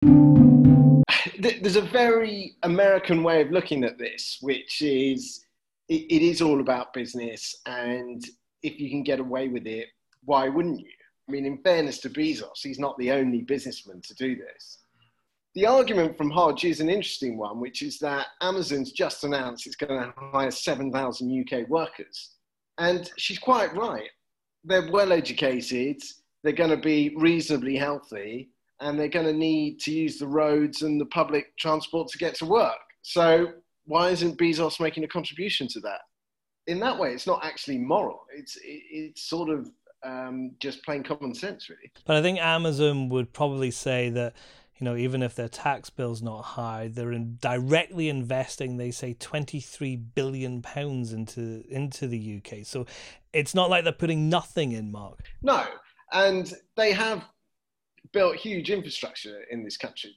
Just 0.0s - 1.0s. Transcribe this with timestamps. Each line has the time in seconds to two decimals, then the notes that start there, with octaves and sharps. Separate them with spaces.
0.03 D4
0.07 D3 C4
0.36 A3 B3
0.65 D3 C4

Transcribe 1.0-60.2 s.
There's a very American way of looking at this, which is it, is all about business. And if you can get away with it, why wouldn't you? I mean, in fairness to Bezos, he's not the only businessman to do this the argument from Hodge is an interesting one, which is that Amazon's just announced it's going to hire 7,000 UK workers. And she's quite right. They're well educated, they're going to be reasonably healthy, and they're going to need to use the roads and the public transport to get to work. So, why isn't Bezos making a contribution to that? In that way, it's not actually moral, it's, it's sort of um, just plain common sense, really. But I think Amazon would probably say that you know, even if their tax bill's not high, they're in directly investing, they say, 23 billion pounds into into the UK. So it's not like they're putting nothing in, Mark. No, and they have built huge infrastructure in this country.